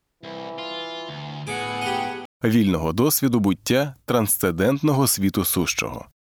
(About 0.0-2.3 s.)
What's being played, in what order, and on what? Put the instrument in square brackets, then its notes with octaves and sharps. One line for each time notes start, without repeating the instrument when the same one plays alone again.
[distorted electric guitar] C2 [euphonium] E3
[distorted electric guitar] F4
D2
[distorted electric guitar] A2 [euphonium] B3 [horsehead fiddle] G#4 F#5 [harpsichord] D6
[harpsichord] G4 D#5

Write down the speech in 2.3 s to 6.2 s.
вільного досвіду буття трансцендентного світу сущого,